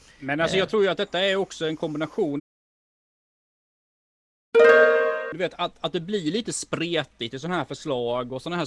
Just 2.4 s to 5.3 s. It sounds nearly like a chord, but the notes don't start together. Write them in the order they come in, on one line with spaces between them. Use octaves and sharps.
A#4 D#5 C5 C#5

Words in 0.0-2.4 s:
Men alltså jag tror ju att detta är också en kombination.